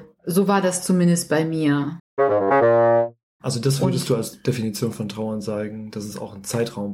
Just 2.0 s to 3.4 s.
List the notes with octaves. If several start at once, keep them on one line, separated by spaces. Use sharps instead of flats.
C#3
G#2
G2
C#3
A#2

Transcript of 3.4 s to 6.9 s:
Also das würdest Und- du als Definition von Trauern sagen, dass es auch einen Zeitraum